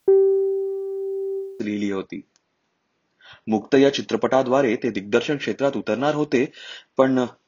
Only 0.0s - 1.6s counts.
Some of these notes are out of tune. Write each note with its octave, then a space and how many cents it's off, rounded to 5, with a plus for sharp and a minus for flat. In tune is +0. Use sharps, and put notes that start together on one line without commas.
G4 -15